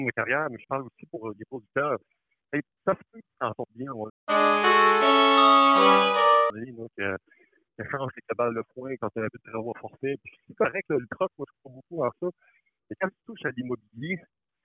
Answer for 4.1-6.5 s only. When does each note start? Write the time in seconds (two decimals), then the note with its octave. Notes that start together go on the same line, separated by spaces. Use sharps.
4.29 G#3 D4 D#5
4.64 F#4 A4
5.02 C#4 E5
5.38 D#6
5.75 G3 B4 G#5
6.16 A#4 D5